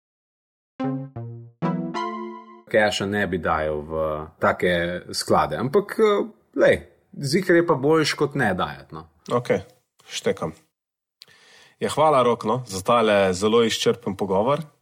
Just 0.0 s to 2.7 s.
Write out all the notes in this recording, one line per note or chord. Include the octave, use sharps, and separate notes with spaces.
C#3 C4
A#2
E3 F#3 A#3 B3 E4
A3 F4 B5 C6